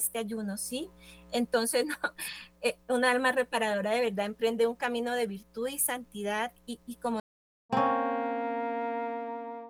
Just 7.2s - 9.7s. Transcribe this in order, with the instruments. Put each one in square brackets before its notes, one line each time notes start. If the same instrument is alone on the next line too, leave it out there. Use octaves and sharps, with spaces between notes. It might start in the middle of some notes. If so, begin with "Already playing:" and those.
[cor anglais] A#3 [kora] C4 C#4